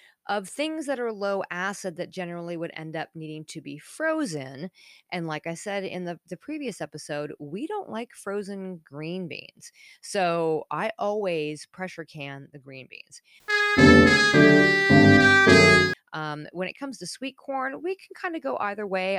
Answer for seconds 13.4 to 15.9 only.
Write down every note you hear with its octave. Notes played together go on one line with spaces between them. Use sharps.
G#4
F1 D#2 D3 G3 B3 A4
G#4
D3 F#3 A3 G4
G#1 G2 D3
G4
G1 F#2 D#3 F#3 A3 G#4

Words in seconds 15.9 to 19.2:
Um, when it comes to sweet corn, we can kind of go either way.